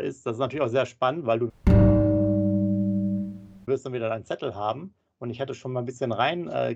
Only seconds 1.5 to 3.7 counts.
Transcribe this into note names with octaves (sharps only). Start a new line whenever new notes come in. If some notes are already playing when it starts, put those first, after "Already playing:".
G#2 G3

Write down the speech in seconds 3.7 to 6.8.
wirst dann wieder deinen Zettel haben. Und ich hatte schon mal ein bisschen rein äh,